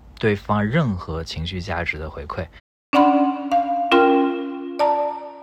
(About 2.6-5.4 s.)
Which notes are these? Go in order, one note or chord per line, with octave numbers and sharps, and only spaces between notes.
C#4 D4 D5 F#5 B5 C6
F5
C#4 F4 A#4 G5 C6
D5 A5 A#5